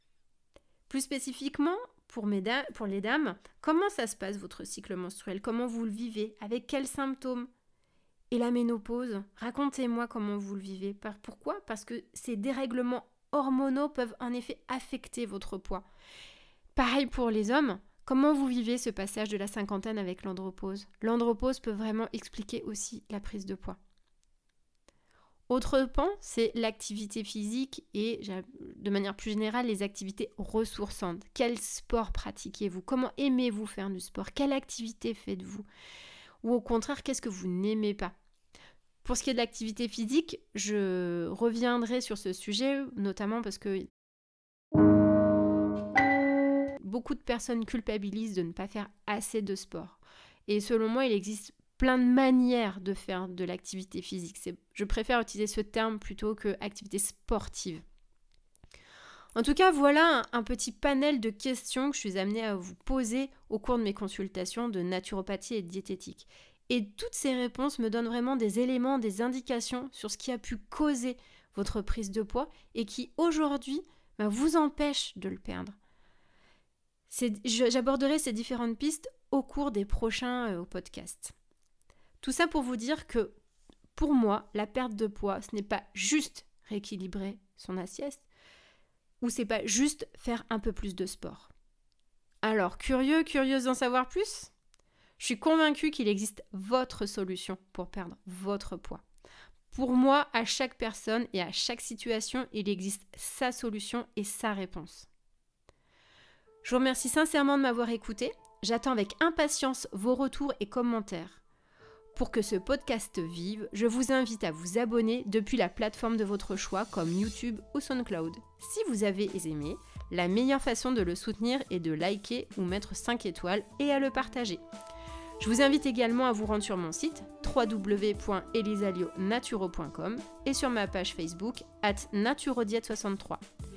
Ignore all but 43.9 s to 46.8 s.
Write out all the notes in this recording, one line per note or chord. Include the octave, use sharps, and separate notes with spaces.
D#2 G#2 D#4
C#4 G5 B6